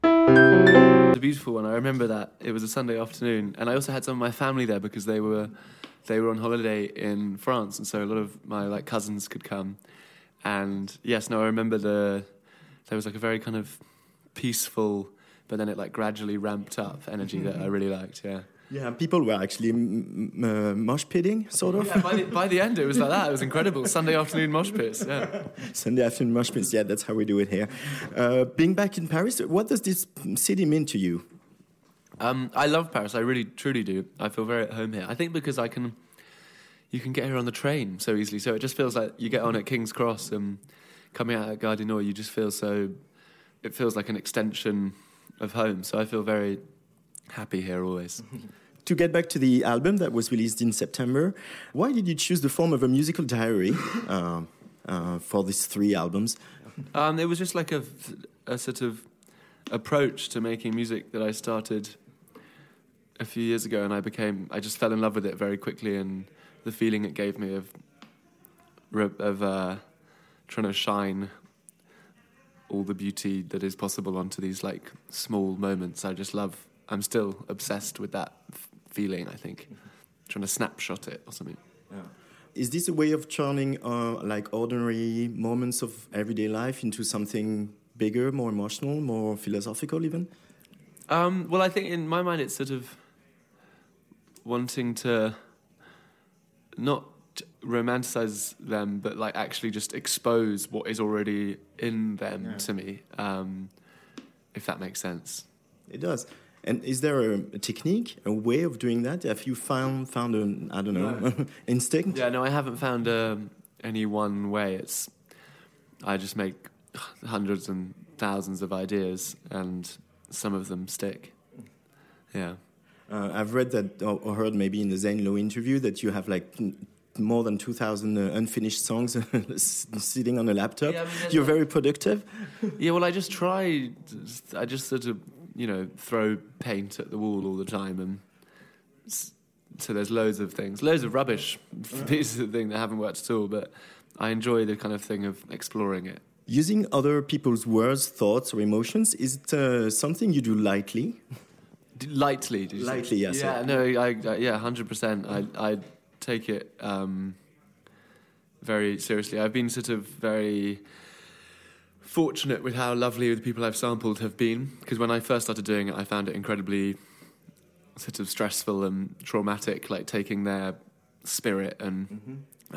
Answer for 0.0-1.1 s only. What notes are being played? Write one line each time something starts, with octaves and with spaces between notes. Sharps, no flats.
E4
C3
G6
F#3
A6
C4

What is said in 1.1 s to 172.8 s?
a beautiful one. I remember that. It was a Sunday afternoon, and I also had some of my family there because they were they were on holiday in France, and so a lot of my like cousins could come. And yes, no, I remember the there was like a very kind of peaceful, but then it like gradually ramped up energy that I mm-hmm. really liked. Yeah. Yeah, people were actually uh, mosh pitting, sort of. Yeah, by the, by the end, it was like that. It was incredible. Sunday afternoon mosh pits. Yeah. Sunday afternoon mosh pits. Yeah, that's how we do it here. Uh, being back in Paris, what does this city mean to you? Um, I love Paris. I really, truly do. I feel very at home here. I think because I can, you can get here on the train so easily. So it just feels like you get on at King's Cross and coming out at Gare du Nord, you just feel so. It feels like an extension of home. So I feel very happy here always. To get back to the album that was released in September, why did you choose the form of a musical diary uh, uh, for these three albums? Um, it was just like a, a sort of approach to making music that I started a few years ago, and I became I just fell in love with it very quickly, and the feeling it gave me of of uh, trying to shine all the beauty that is possible onto these like small moments. I just love. I'm still obsessed with that f- feeling. I think trying to snapshot it or something. Is this a way of turning uh, like ordinary moments of everyday life into something bigger, more emotional, more philosophical, even? Um, well, I think in my mind, it's sort of wanting to not romanticize them, but like actually just expose what is already in them to me, um, if that makes sense. It does. And is there a, a technique, a way of doing that? Have you found found an I don't know instinct? Yeah, no, I haven't found um, any one way. It's I just make hundreds and thousands of ideas, and some of them stick. Yeah. Uh, I've read that or, heard maybe in the Zane Lowe interview that you have like more than 2,000 uh, unfinished songs sitting on a laptop. Yeah, I mean, You're very productive. Yeah, well, I just try. I just sort of, you know, throw paint at the wall all the time, and so there's loads of things, loads of rubbish pieces of thing that haven't worked at all. But I enjoy the kind of thing of exploring it. Using other people's words, thoughts, or emotions, is it uh, something you do lightly? Lightly, did you say? Lightly, yes, Yeah, yeah. no, I, I yeah, hundred percent. I I take it um, very seriously. I've been sort of very fortunate with how lovely the people I've sampled have been. Because when I first started doing it, I found it incredibly sort of stressful and traumatic. Like taking their spirit and mm-hmm.